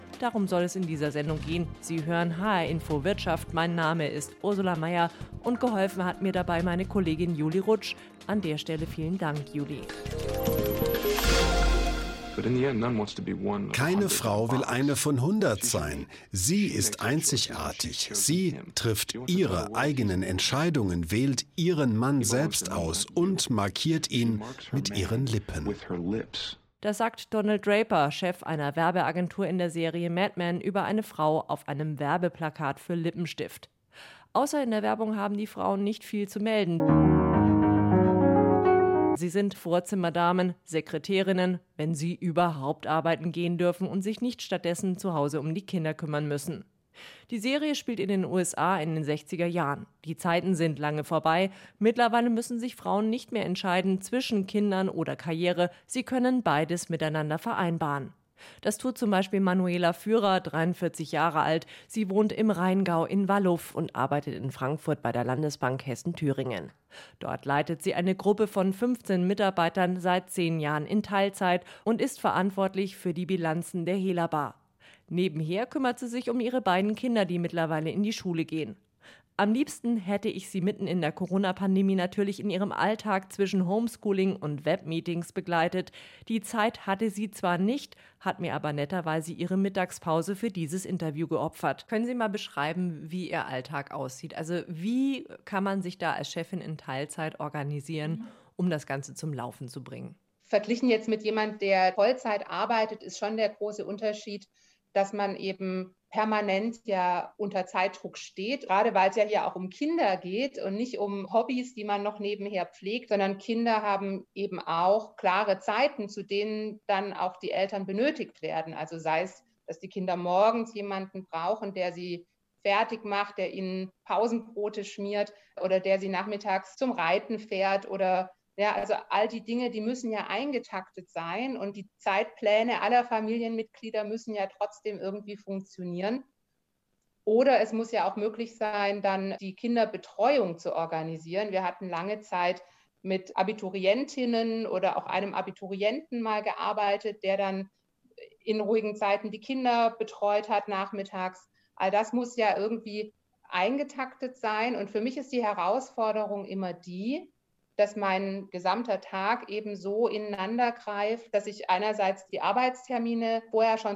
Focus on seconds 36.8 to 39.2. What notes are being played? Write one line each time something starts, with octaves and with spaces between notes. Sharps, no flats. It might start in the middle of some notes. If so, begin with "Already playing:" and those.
Already playing: D#3 C#4
D#2
F#3
D#3
G#2
G#2
G#2
G#2
F#3
G#2
C#4
G#4
F#4
F#4
F#4
D#4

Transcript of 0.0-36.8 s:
darum soll es in dieser Sendung gehen. Sie hören HR Info Wirtschaft. Mein Name ist Ursula Mayer und geholfen hat mir dabei meine Kollegin Juli Rutsch. An der Stelle vielen Dank, Juli. Keine Frau will eine von 100 sein. Sie ist einzigartig. Sie trifft ihre eigenen Entscheidungen, wählt ihren Mann selbst aus und markiert ihn mit ihren Lippen. Das sagt Donald Draper, Chef einer Werbeagentur in der Serie Mad Men, über eine Frau auf einem Werbeplakat für Lippenstift. Außer in der Werbung haben die Frauen nicht viel zu melden.